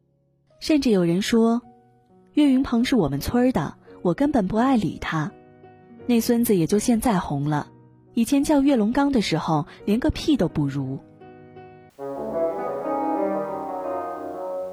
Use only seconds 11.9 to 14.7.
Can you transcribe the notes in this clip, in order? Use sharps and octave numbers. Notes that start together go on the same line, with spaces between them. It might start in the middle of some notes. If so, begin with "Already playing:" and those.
C#3
D2
E3
G3
B3
C#3
D2 C#4 D#4
E3
G3
D#3
F#2
F#3
F#2 D#4 F4
D#3
F#2
F#3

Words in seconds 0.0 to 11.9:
甚至有人说，岳云鹏是我们村的，我根本不爱理他。那孙子也就现在红了，以前叫岳龙刚的时候，连个屁都不如。